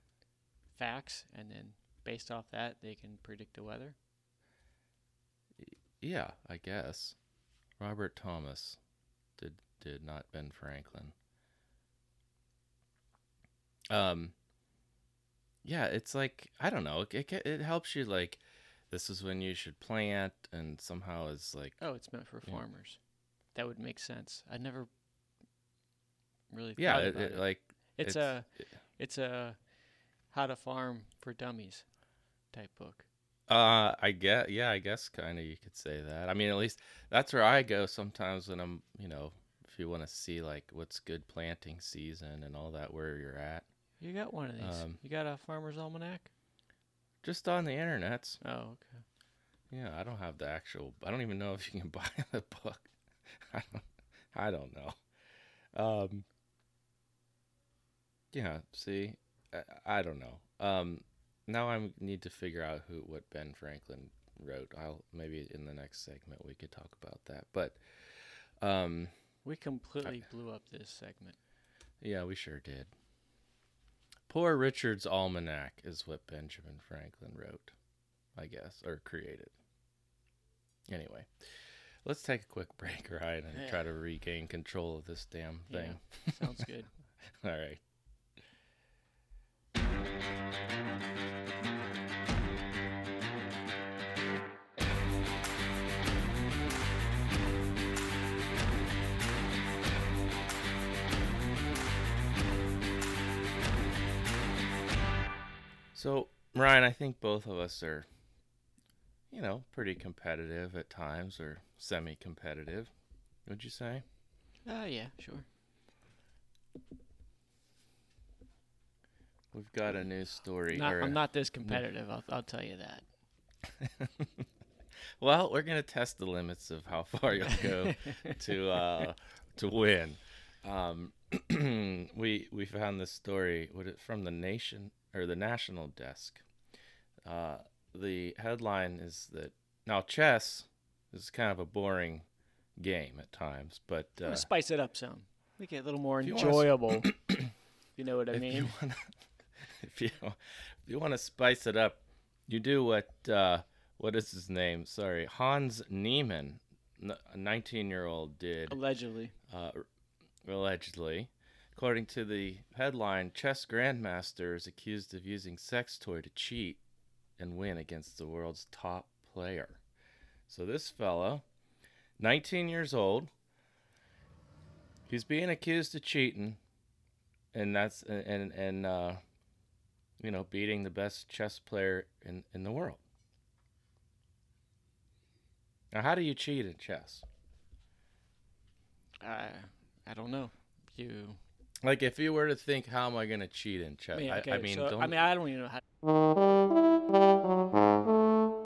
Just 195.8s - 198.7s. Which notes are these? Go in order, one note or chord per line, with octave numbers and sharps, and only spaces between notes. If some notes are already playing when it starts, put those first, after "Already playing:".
D#3
G3
E4
G3
F#3
G#2
A3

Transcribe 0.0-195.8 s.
facts, and then based off that, they can predict the weather. Yeah, I guess. Robert Thomas did did not Ben Franklin. Um yeah, it's like I don't know, it it, it helps you like this is when you should plant and somehow it's like Oh, it's meant for Yeah. farmers. That would make sense. I never really yeah, thought it, about it, it. like it's, a it's a how to farm for dummies type book. Uh, I get, yeah, I guess kind of you could say that. I mean, at least that's where I go sometimes when I'm, you know, if you want to see like what's good planting season and all that, where you're at, You got one of these. Um, you got a farmer's almanac? Just on the internets. Oh, okay. Yeah, I don't have the actual. I don't even know if you can buy the book. I don't. I don't know. Um. Yeah. See, I, I don't know. Um. Now I need to figure out who what Ben Franklin wrote. I'll maybe in the next segment we could talk about that. But, um, We completely blew up this segment. yeah, we sure did. Poor Richard's Almanac is what Benjamin Franklin wrote, I guess, or created. Anyway, let's take a quick break, Ryan, and Yeah. try to regain control of this damn thing. Sounds good. All right. So, Ryan, I think both of us are, you know, pretty competitive at times or semi competitive. Would you say? Oh, yeah, sure. We've got a new story. Not, I'm not this competitive. I'll, I'll tell you that. Well, we're gonna test the limits of how far you'll go to uh, to win. Um, we we found this story what it from the nation or the national desk. Uh, the headline is that now chess is kind of a boring game at times, but uh, spice it up some. Make it a little more If you enjoyable. you know what I if mean. you wanna, if you if you want to spice it up, you do what uh, what is his name? Sorry, Hans Niemann, a 19 year old did Allegedly. uh, allegedly. According to the headline, chess grandmaster is accused of using sex toy to cheat and win against the world's top player. So this fellow, 19 years old, he's being accused of cheating, and that's and and uh, you know beating the best chess player in in the world. Now, how do you cheat in chess? I I don't know. You. Like if you were to think, how am I going to cheat in chess? I mean, I, okay, I mean, so, don't, I mean, I don't even know how